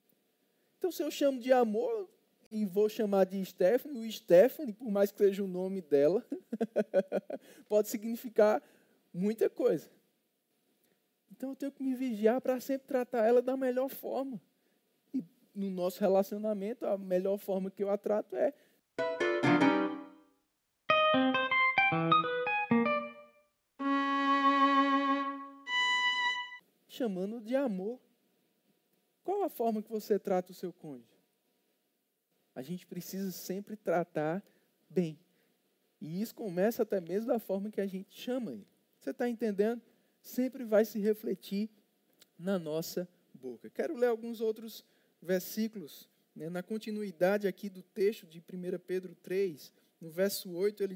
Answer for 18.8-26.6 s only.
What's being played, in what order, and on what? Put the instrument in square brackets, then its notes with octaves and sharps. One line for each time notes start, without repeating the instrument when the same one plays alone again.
[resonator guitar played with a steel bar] B4 E5
F4 A4 B4 D5
F3 F#3 A3 B3 D4 F4
G3 C#4 D#4 B4 D5
[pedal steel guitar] D#5
C4
C5
C6
G5
E3
D#6
B4
G#5
A#3
D5
[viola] C#4
B5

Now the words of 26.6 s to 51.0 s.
chamando de amor. Qual a forma que você trata o seu cônjuge? A gente precisa sempre tratar bem. E isso começa até mesmo da forma que a gente chama ele. Você está entendendo? Sempre vai se refletir na nossa boca. Quero ler alguns outros versículos, né, na continuidade aqui do texto de 1 Pedro 3, no verso 8, ele